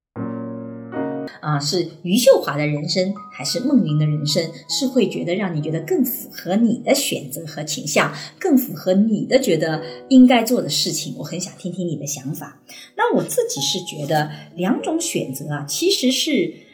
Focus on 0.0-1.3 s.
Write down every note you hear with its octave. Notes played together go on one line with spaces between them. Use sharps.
A#2 F#3 C#4
C#3 A#3 D#4 F#4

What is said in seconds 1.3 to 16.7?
啊，是余秀华的人生，还是孟云的人生？是会觉得让你觉得更符合你的选择和倾向，更符合你的觉得应该做的事情？我很想听听你的想法。那我自己是觉得两种选择啊，其实是。